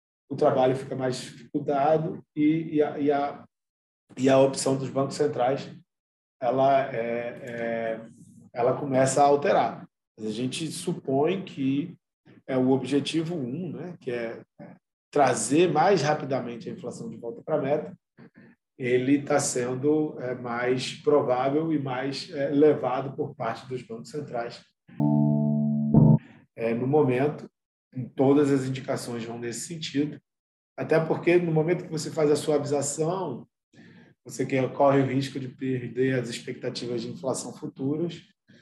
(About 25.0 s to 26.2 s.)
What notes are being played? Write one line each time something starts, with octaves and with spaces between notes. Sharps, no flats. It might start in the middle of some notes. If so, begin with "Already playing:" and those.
Already playing: D3 A3 D4
C3 D#3 A3